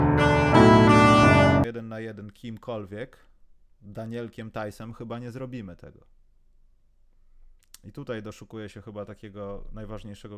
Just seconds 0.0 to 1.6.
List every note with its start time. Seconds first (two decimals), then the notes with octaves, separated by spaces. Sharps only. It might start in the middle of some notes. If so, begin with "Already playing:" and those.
Already playing: E1 D2 D3
0.18 D4
0.53 B1 A2 F#3 A3 E4
0.87 D4
1.22 F#1 F#2 C#3 G#3